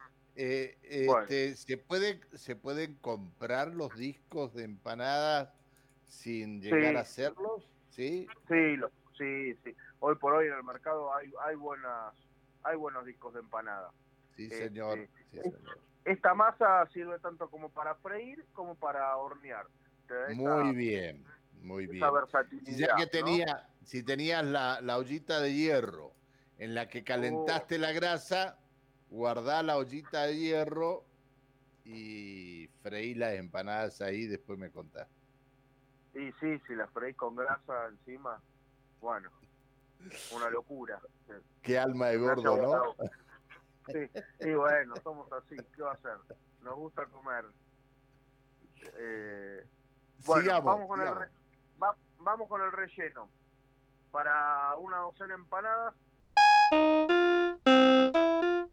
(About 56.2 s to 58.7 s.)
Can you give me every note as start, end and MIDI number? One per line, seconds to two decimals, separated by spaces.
56.37 56.67 80
56.72 57.03 63
57.09 57.49 65
57.66 58.06 60
58.14 58.38 64
58.42 58.61 65